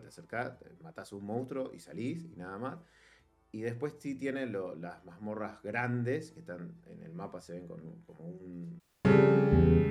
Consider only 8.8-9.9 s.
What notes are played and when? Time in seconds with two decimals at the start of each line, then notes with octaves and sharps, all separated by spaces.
9.05 C#3 F3 G3 C4 A4
9.53 E2 G#3 B3 G#4